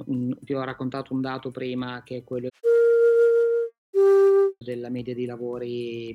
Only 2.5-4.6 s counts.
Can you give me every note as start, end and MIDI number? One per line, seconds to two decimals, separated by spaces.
2.64 3.65 70
3.94 4.46 67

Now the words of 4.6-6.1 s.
della media di lavori